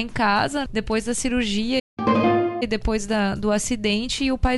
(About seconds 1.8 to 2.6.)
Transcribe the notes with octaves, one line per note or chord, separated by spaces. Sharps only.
G4
C5
D#5
F4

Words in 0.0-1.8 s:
em casa depois da cirurgia